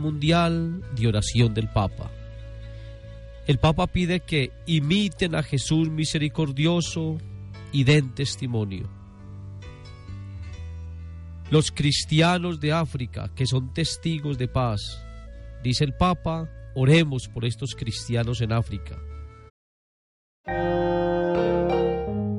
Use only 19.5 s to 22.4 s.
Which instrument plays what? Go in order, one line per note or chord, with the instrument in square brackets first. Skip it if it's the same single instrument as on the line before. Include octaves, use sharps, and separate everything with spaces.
[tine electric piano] G#1 G5 A#6 [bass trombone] F3 [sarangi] D#4
[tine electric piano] C#2 [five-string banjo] A4 A#4
[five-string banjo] A#4 G5
[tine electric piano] G#2 G#3